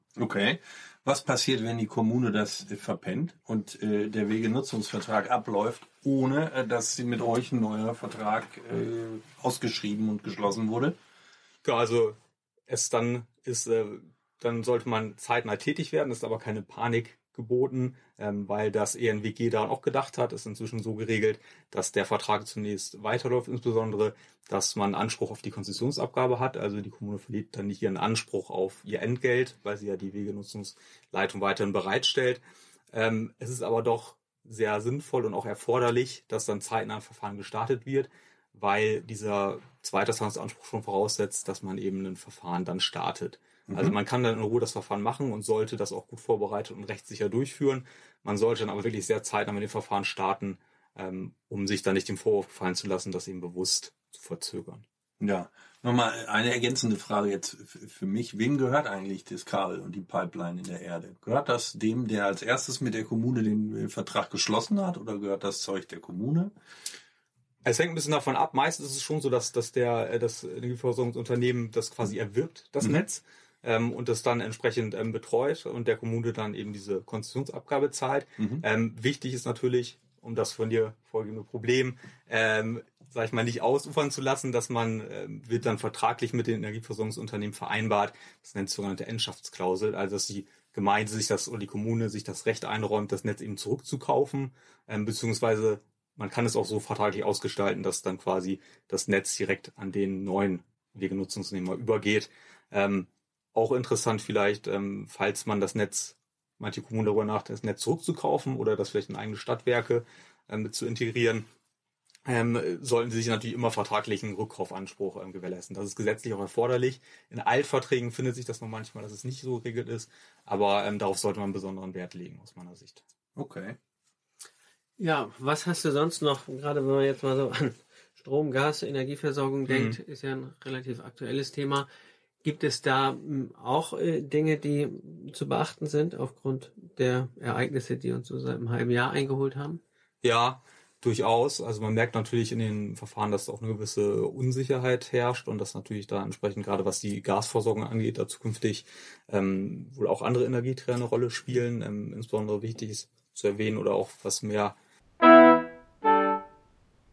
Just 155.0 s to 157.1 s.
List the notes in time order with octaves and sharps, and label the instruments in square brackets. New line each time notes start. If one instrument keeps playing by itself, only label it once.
[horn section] E3 B3 E4
G3 D4 A4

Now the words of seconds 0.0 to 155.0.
Okay. Was passiert, wenn die Kommune das äh, verpennt und äh, der Wegenutzungsvertrag abläuft, ohne äh, dass sie mit euch ein neuer Vertrag äh, ausgeschrieben und geschlossen wurde? Ja, also es dann ist, äh, dann sollte man zeitnah tätig werden, ist aber keine Panik geboten, ähm, weil das ENWG daran auch gedacht hat, ist inzwischen so geregelt, dass der Vertrag zunächst weiterläuft, insbesondere, dass man Anspruch auf die Konzessionsabgabe hat, also die Kommune verliert dann nicht ihren Anspruch auf ihr Entgelt, weil sie ja die Wegenutzungsleitung weiterhin bereitstellt. Ähm, es ist aber doch sehr sinnvoll und auch erforderlich, dass dann zeitnah ein Verfahren gestartet wird, weil dieser Zweiterstandsanspruch schon voraussetzt, dass man eben ein Verfahren dann startet. Also man kann dann in Ruhe das Verfahren machen und sollte das auch gut vorbereitet und rechtssicher durchführen. Man sollte dann aber wirklich sehr zeitnah mit dem Verfahren starten, ähm, um sich dann nicht dem Vorwurf gefallen zu lassen, das eben bewusst zu verzögern. Ja. Nochmal eine ergänzende Frage jetzt für mich. Wem gehört eigentlich das Kabel und die Pipeline in der Erde? Gehört das dem, der als erstes mit der Kommune den äh, Vertrag geschlossen hat oder gehört das Zeug der Kommune? Es hängt ein bisschen davon ab. Meistens ist es schon so, dass, dass der, äh, das Energieversorgungsunternehmen das quasi erwirbt, das Netz, ähm, und das dann entsprechend ähm, betreut und der Kommune dann eben diese Konzessionsabgabe zahlt. Ähm, wichtig ist natürlich, um das von dir vorgegebene Problem, ähm, sag ich mal, nicht ausufern zu lassen, dass man, ähm, wird dann vertraglich mit den Energieversorgungsunternehmen vereinbart. Das nennt sich sogenannte Endschaftsklausel, also dass die Gemeinde sich das oder die Kommune sich das Recht einräumt, das Netz eben zurückzukaufen, ähm, beziehungsweise man kann es auch so vertraglich ausgestalten, dass dann quasi das Netz direkt an den neuen Wegenutzungsnehmer übergeht. Ähm, auch interessant vielleicht, ähm, falls man das Netz, manche Kommunen darüber nachdenken, das Netz zurückzukaufen oder das vielleicht in eigene Stadtwerke ähm, mit zu integrieren, ähm, sollten sie sich natürlich immer vertraglichen Rückkaufanspruch ähm, gewährleisten. Das ist gesetzlich auch erforderlich. In Altverträgen findet sich das noch manchmal, dass es nicht so geregelt ist, aber ähm, darauf sollte man besonderen Wert legen, aus meiner Sicht. Okay. Ja, was hast du sonst noch, gerade wenn man jetzt mal so an Strom, Gas, Energieversorgung denkt, ist ja ein relativ aktuelles Thema. Gibt es da m, auch äh, Dinge, die zu beachten sind aufgrund der Ereignisse, die uns so seit einem halben Jahr eingeholt haben? Ja, durchaus. Also man merkt natürlich in den Verfahren, dass auch eine gewisse Unsicherheit herrscht und dass natürlich da entsprechend gerade was die Gasversorgung angeht, da zukünftig ähm, wohl auch andere Energieträger eine Rolle spielen. Ähm, insbesondere wichtig ist zu erwähnen oder auch was mehr